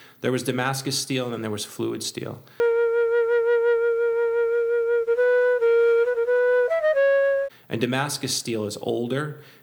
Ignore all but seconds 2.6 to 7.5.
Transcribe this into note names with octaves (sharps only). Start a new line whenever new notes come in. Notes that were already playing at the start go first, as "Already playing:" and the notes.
Already playing: A#4
A#4
B4
A#4
B4
A#4
B4
E5
D#5
C#5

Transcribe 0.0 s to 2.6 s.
There was Damascus steel, and then there was fluid steel.